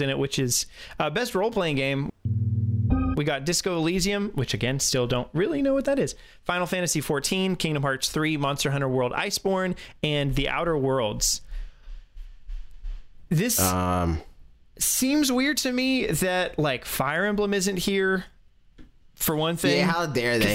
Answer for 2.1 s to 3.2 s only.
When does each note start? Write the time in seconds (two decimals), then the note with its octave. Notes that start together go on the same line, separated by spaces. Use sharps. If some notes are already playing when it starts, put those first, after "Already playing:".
2.25 G2 A#2
2.90 G#1 E2 C4 G5 D#6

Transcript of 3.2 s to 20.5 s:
We got Disco Elysium, which again still don't really know what that is. Final Fantasy 14, Kingdom Hearts 3, Monster Hunter World Iceborne, and The Outer Worlds. This Um, seems weird to me that like Fire Emblem isn't here. For one thing, yeah, how dare they?